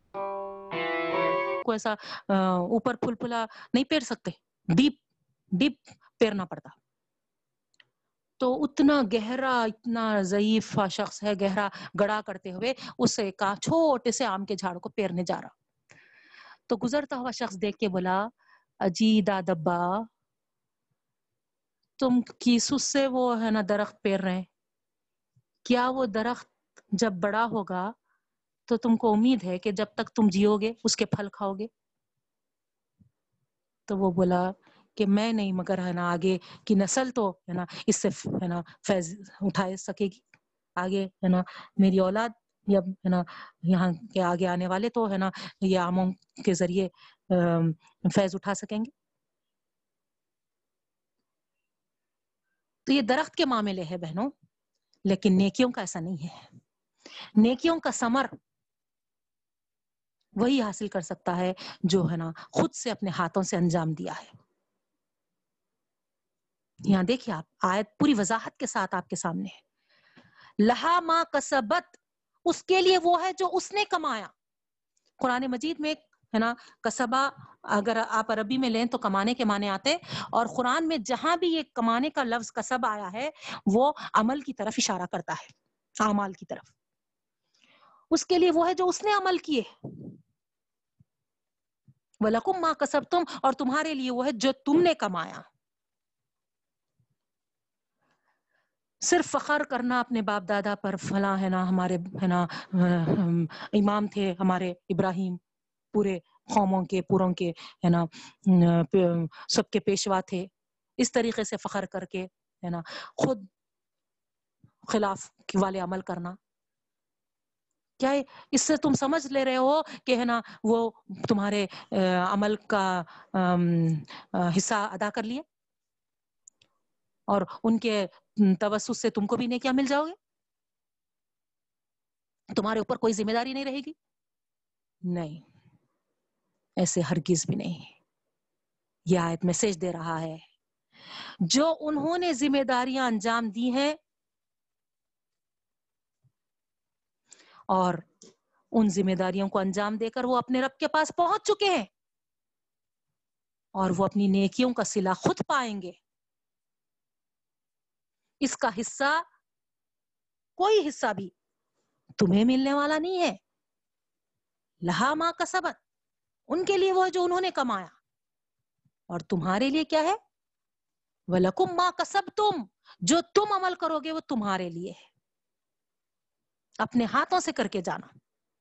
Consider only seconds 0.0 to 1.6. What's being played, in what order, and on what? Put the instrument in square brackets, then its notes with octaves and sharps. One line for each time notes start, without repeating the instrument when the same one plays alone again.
[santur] G3 C#6
[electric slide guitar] E3 [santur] F4
[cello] G4 C#5 [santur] A#4 A#5 B5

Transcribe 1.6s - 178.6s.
کو ایسا اوپر پھل پھلا نہیں پیر سکتے، ڈیپ ڈیپ پیرنا پڑتا۔ تو اتنا گہرا، اتنا ضعیف شخص ہے، گہرا گڑا کرتے ہوئے اسے کا چھوٹے سے آم کے جھاڑ کو پیرنے جا رہا۔ تو گزرتا ہوا شخص دیکھ کے بولا اجی دادبا تم کی سس سے وہ، ہے نا، درخت پیر رہے کیا وہ درخت جب بڑا ہوگا تو تم کو امید ہے کہ جب تک تم جیو گے، اس کے پھل کھاؤ گے۔ تو وہ بولا کہ میں نہیں، مگر ہے نا آگے کی نسل تو ہے نا اس سے ہے نا فیض اٹھا سکے گی۔ آگے ہے نا میری اولاد یا ہے نا یہاں کے آگے آنے والے تو ہے نا یہ آموں کے ذریعے فیض اٹھا سکیں گے۔ تو یہ درخت کے معاملے ہے بہنوں، لیکن نیکیوں کا ایسا نہیں ہے۔ نیکیوں کا سمر وہی حاصل کر سکتا ہے جو ہے نا خود سے اپنے ہاتھوں سے انجام دیا ہے۔ یہاں دیکھیے آپ، آیت پوری وضاحت کے ساتھ آپ کے سامنے ہے۔ لہا ما کسبت، اس کے لیے وہ ہے جو اس نے کمایا۔ قرآن مجید میں ہے نا، کسبا، اگر آپ عربی میں لیں تو کمانے کے معنی آتے اور قرآن میں جہاں بھی یہ کمانے کا لفظ کسب آیا ہے، وہ عمل کی طرف اشارہ کرتا ہے، اعمال کی طرف۔ اس کے لیے وہ ہے جو اس نے عمل کیے۔ وَلَكُمْ مَا كَسَبْتُمْ، اور تمہارے لیے وہ ہے جو تم نے کمایا۔ صرف فخر کرنا اپنے باپ دادا پر، فلاں ہے نا ہمارے، ہے نا، امام تھے ہمارے ابراہیم، پورے قوموں کے، پوروں کے، ہے نا، سب کے پیشوا تھے۔ اس طریقے سے فخر کر کے، ہے نا، خود خلاف والے عمل کرنا۔ کیا اس سے تم سمجھ لے رہے ہو کہ ہے نا وہ تمہارے عمل کا حصہ ادا کر لیے؟ اور ان کے توسط سے تم کو بھی نہیں کیا مل جاؤ گے تمہارے اوپر کوئی ذمہ داری نہیں رہے گی؟ نہیں، ایسے ہرگز بھی نہیں۔ یہ آیت میسج دے رہا ہے۔ جو انہوں نے ذمہ داریاں انجام دی ہیں اور ان ذمہ داریوں کو انجام دے کر وہ اپنے رب کے پاس پہنچ چکے ہیں اور وہ اپنی نیکیوں کا سلا خود پائیں گے۔ اس کا حصہ کوئی حصہ بھی تمہیں ملنے والا نہیں ہے۔ لہا ماں کا سبق ان کے لیے وہ جو انہوں نے کمایا۔ اور تمہارے لیے کیا ہے؟ وَلَكُمْ ماں کا سب تم جو تم عمل کرو گے وہ تمہارے لیے ہے۔ اپنے ہاتھوں سے کر کے جانا۔